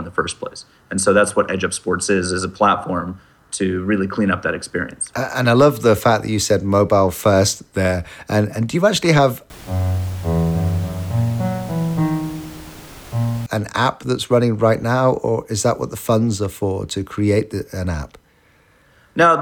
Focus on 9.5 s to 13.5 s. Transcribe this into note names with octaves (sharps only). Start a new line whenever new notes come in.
F#2
E2
F#2
F#2
A#2
F#3
E3
D#3
A#2